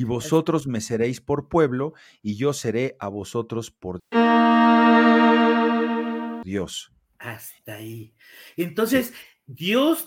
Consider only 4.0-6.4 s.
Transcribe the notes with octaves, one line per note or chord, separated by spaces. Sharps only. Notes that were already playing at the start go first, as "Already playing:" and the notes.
A#3 D#4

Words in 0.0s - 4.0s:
vosotros me seréis por pueblo, y yo seré a vosotros por